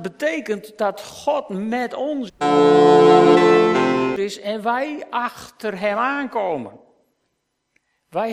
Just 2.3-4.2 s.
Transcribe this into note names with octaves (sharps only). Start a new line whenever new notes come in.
A1 D2 D3 F3
A3
C3